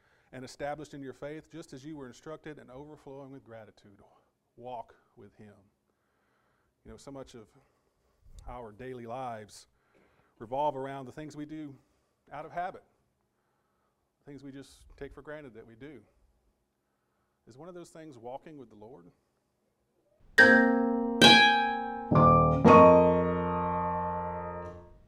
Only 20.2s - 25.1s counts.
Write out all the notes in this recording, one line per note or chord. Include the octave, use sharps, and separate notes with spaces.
A#3 C4 G6 G#6 A#6
G5 G#5
D#1 D6
F2 A#4 D#5 C#6 D#7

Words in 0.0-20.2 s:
and established in your faith, just as you were instructed and overflowing with gratitude. Walk with him. You know, so much of our daily lives revolve around the things we do out of habit, things we just take for granted that we do. Is one of those things walking with the Lord?